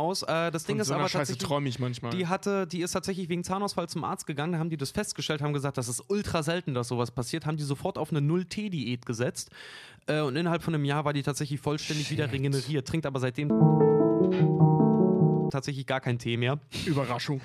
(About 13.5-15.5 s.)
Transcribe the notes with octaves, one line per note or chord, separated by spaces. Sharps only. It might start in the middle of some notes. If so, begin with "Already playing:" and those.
Already playing: A3 E4
D#3
A4
E4
F#3
D#3
D#3
A3
F#3
D#3